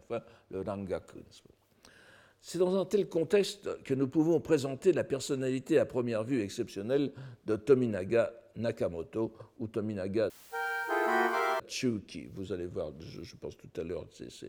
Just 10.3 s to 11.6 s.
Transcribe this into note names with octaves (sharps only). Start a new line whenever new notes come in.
A#4 G5
E4 F4 G#4 A4 G5
A#3 F4 F#4 G5 B5
G4 A#4 E5 C6 D6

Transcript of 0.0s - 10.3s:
fois, le rangaku. C'est dans un tel contexte que nous pouvons présenter la personnalité à première vue exceptionnelle de Tominaga Nakamoto ou Tominaga